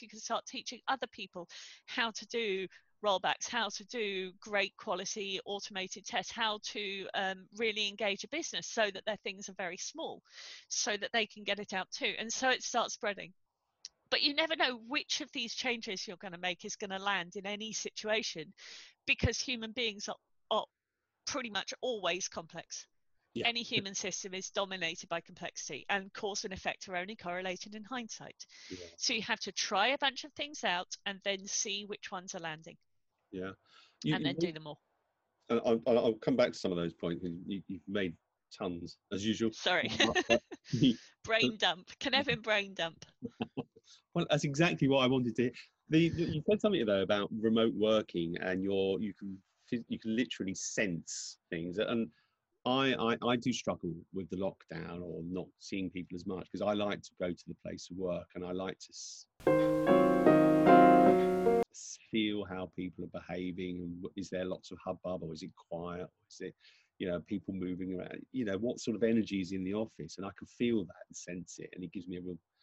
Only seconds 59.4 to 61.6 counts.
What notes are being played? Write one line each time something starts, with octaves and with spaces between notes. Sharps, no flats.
D#3 C5
F#3 C4 F4 C#5
D#3 D#5
F#3 C4 F4 F5
F#3
A#3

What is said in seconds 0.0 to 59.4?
You can start teaching other people how to do rollbacks, how to do great quality automated tests, how to um, really engage a business so that their things are very small, so that they can get it out too. And so it starts spreading but you never know which of these changes you're going to make is going to land in any situation because human beings are, are pretty much always complex Yeah. Any human system is dominated by complexity, and cause and effect are only correlated in hindsight. Yeah. So you have to try a bunch of things out and then see which ones are landing, Yeah. You- and then you- do them all. and I'll, I'll come back to some of those points. You, you've made tons as usual. Sorry, brain dump. Cynefin brain dump. Well, that's exactly what I wanted to. Hear. The, you said something though about remote working, and your you can you can literally sense things, and I I, I do struggle with the lockdown or not seeing people as much because I like to go to the place of work and I like to